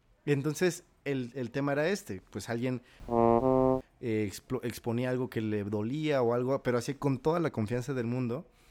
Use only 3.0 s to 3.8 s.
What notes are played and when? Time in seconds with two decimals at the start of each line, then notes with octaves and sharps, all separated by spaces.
3.11 A#2
3.42 C3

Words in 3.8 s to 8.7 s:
eh, exponía algo que le dolía o algo, pero así con toda la confianza del mundo.